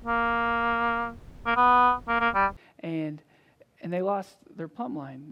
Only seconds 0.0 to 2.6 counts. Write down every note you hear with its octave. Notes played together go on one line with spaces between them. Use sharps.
A#3
A#3
B3
A#3
A#3
G3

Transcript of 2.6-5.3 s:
And, and they lost their plumb line.